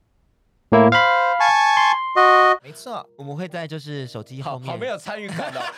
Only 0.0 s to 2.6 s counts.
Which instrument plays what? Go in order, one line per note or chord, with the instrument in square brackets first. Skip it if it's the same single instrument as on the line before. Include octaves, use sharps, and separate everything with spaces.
[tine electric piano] A2 A#3 E4
[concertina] C5 [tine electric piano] F5 B5
[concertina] G#5 A5 C#6
[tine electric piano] C6
[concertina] F#4 D#5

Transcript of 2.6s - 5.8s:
没错，我们会在就是手机后面。好，好没有参与感 的。